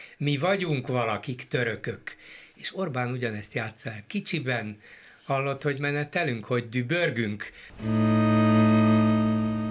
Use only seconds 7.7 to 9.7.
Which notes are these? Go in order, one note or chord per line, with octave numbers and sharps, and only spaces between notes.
A2 D#4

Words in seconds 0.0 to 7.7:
mi vagyunk valakik törökök. És Orbán ugyanezt játsza el kicsiben, hallott, hogy menetelünk, hogy dübörgünk,